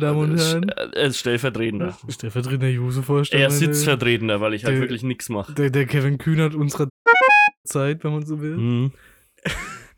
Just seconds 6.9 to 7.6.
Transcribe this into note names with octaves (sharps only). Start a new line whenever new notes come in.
A#4
F#5
C5
G#5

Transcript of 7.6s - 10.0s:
Zeit, wenn man so will. Mhm.